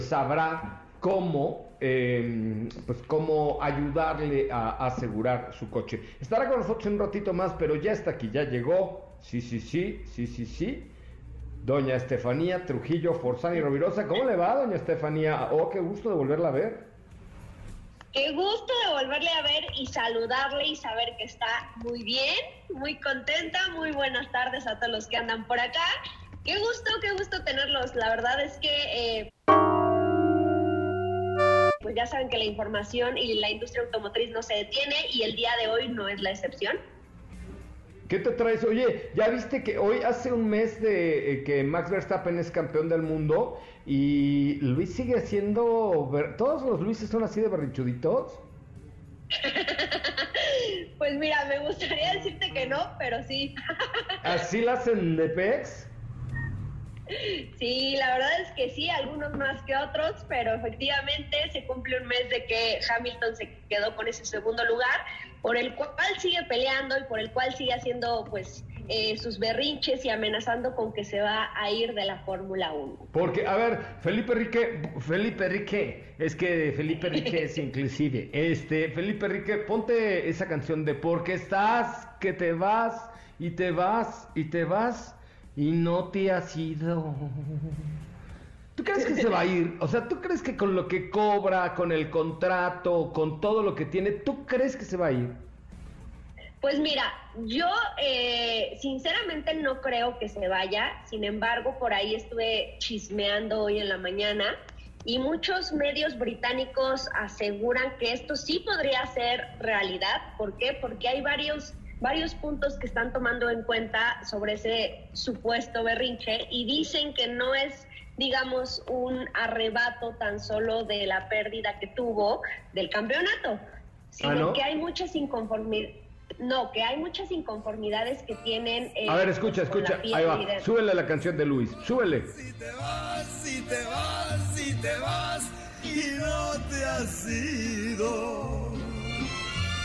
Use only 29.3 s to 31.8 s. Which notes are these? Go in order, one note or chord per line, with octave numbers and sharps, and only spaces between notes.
G2 D#4 E4 F#4 G#4 F5 G5 C#6
D5